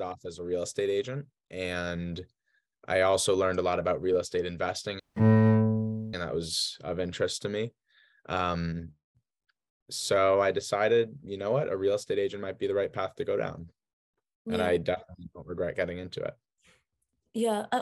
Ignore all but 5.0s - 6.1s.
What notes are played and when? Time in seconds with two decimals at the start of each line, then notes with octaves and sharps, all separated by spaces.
5.18 A2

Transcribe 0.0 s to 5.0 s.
off as a real estate agent. And I also learned a lot about real estate investing,